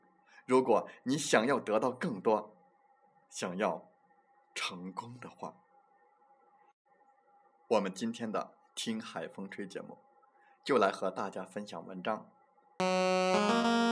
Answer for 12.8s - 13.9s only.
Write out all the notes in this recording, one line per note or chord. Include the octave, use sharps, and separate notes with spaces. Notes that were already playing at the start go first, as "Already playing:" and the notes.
Already playing: F#3
G#3
A#3
A#3